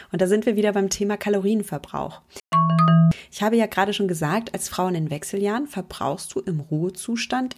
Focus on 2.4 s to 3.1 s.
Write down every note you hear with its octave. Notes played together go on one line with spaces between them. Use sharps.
E3 C#6
E3
D#6
E3